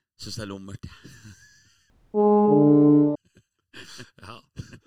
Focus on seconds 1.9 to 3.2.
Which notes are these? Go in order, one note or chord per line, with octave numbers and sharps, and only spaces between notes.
G#3
D3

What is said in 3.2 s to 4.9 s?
Ja,